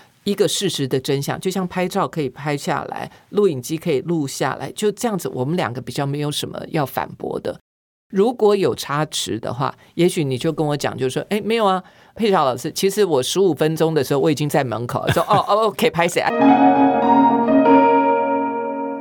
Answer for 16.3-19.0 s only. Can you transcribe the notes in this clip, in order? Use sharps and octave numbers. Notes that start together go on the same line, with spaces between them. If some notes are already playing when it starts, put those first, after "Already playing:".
Already playing: A#3 D#5
C#3 G#5
F#5
C#4
C#3 G#5
A#3
A#5
C#3
A#3
C#3 D#5
C#4 A#4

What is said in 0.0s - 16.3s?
一个事实的真相，就像拍照可以拍下来，录影机可以录下来，就这样子，我们两个比较没有什么要反驳的。如果有差池的话，也许你就跟我讲，就是说，哎，没有啊，佩乔老师，其实我十五分钟的时候我已经在门口了，说， 哦哦，OK，拍谁啊？